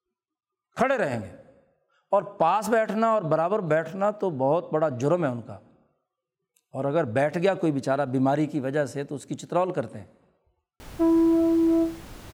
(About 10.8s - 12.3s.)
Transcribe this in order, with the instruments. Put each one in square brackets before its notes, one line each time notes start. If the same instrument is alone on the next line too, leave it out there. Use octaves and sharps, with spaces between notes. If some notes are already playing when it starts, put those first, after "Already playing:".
[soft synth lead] E4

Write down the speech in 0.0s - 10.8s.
کھڑے رہیں گے۔ اور پاس بیٹھنا اور برابر بیٹھنا تو بہت بڑا جرم ہے ان کا۔ اور اگر بیٹھ گیا کوئی بیچارہ بیماری کی وجہ سے تو اس کی چترول کرتے ہیں۔